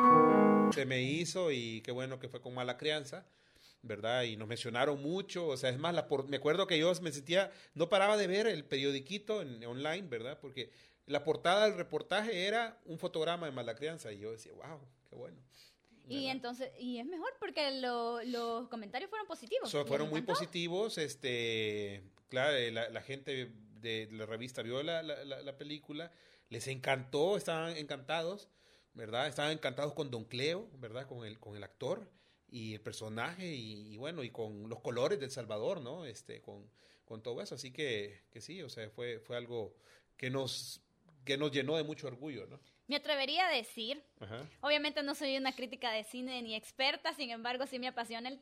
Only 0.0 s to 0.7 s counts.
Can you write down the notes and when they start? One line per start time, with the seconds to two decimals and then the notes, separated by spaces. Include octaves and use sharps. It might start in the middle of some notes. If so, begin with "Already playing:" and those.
Already playing: B3 C#6
0.10 D#3
0.29 G#3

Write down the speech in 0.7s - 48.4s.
Se me hizo y qué bueno que fue con mala crianza. ¿verdad? Y nos mencionaron mucho, o sea, es más, la por- me acuerdo que yo me sentía, no paraba de ver el periodiquito en, online, ¿verdad? Porque la portada del reportaje era un fotograma de mala crianza y yo decía, wow, qué bueno. Y ¿verdad? entonces, y es mejor porque lo- los comentarios fueron positivos. So, ¿Les fueron muy positivos, este, claro, eh, la, la gente de la revista vio la, la- la- la película, les encantó, estaban encantados, ¿verdad? Estaban encantados con Don Cleo, ¿verdad? Con el, con el actor y el personaje y, y bueno, y con los colores del Salvador, ¿no? Este, con, con todo eso, así que, que sí, o sea, fue, fue algo que nos, que nos llenó de mucho orgullo, ¿no? Me atrevería a decir, Ajá. obviamente no soy una crítica de cine ni experta, sin embargo sí me apasiona el